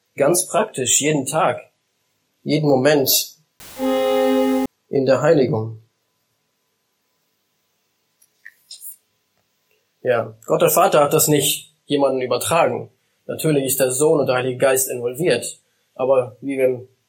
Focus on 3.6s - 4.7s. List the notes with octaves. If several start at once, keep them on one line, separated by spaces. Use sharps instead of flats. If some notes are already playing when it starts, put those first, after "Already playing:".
C4 G#4